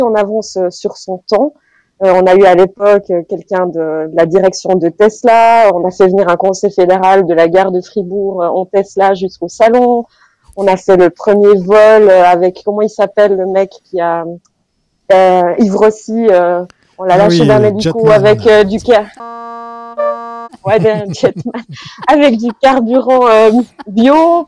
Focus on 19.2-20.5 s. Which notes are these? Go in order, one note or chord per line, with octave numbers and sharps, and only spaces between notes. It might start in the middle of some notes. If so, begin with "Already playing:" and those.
Already playing: A#3
A#3 D5